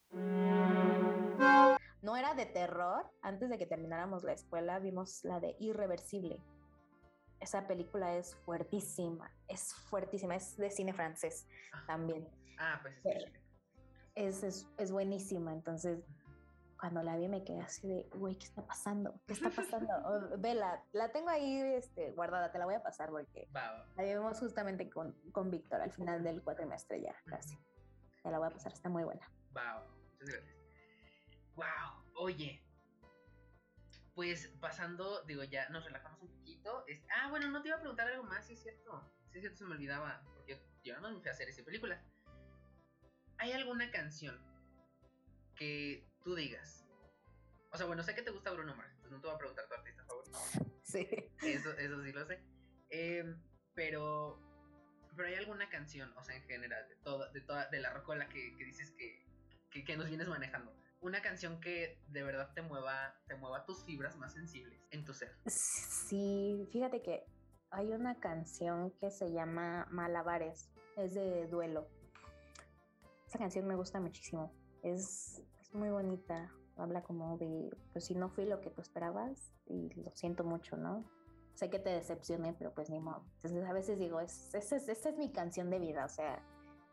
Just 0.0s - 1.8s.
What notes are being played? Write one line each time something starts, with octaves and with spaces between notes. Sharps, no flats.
F#3 G#3
C#4 C5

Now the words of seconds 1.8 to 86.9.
no era de terror. Antes de que termináramos la escuela, vimos la de Irreversible. Esa película es fuertísima, es fuertísima, es de cine francés Ajá. también. Ah, pues es Es, es, es buenísima, entonces cuando la vi me quedé así de, güey, ¿qué está pasando? ¿Qué está pasando? O, vela, la tengo ahí este, guardada, te la voy a pasar porque la vimos justamente con, con Víctor al final del cuatrimestre ya, casi. Te la voy a pasar, está muy buena. Va. Muchas gracias. Wow, oye. Pues pasando, digo, ya nos relajamos un poquito. Es- ah, bueno, no te iba a preguntar algo más, sí es cierto. Sí es cierto, se me olvidaba. Porque yo no me fui a hacer esa película. ¿Hay alguna canción que tú digas? O sea, bueno, sé que te gusta Bruno Mars, entonces no te voy a preguntar tu artista favorito. Sí. Eso, eso sí lo sé. Em, pero, pero hay alguna canción, o sea, en general, de toda, de toda, de la rocola que, que dices que, que, que nos vienes manejando. Una canción que de verdad te mueva, te mueva tus fibras más sensibles en tu ser. Sí, fíjate que hay una canción que se llama Malabares, es de duelo. Esa canción me gusta muchísimo, es, es muy bonita, habla como de, pues si no fui lo que tú esperabas y lo siento mucho, ¿no? Sé que te decepcioné, pero pues ni modo. Entonces a veces digo, es, esa es, esa es mi canción de vida, o sea,